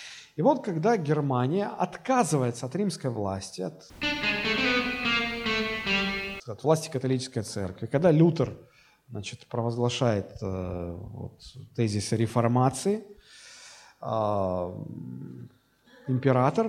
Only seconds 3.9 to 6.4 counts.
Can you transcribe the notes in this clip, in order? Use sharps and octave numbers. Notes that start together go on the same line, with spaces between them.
D4
G#3
A3
C4
B3
A#3
A3
G3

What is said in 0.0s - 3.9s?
И вот когда Германия отказывается от римской власти, от,